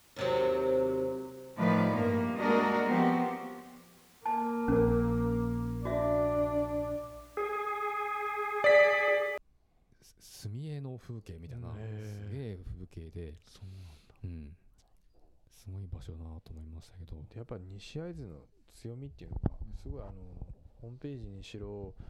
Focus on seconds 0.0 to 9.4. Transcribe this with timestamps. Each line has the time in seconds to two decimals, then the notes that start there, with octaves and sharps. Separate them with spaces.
0.16 D#2 C3 F#3
1.56 A2 D#3 F3 B4 D5
1.91 G2 A#3
2.37 G#3 A#3 D4 F#4 A#4 D#5
2.85 F3 B3 C4 F#4 G4
4.26 A#3 A5
4.68 A#1 C#4 A#4
5.85 D4 F#4 E5
7.37 G#4
8.64 D5 B6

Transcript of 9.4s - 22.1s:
墨絵の風景みたいなすげえ風景でそうなんだ、うん、すごい場所だなと思いましたけど。やっぱ西会津の強みっていうのがすごいあのホームページにしろ、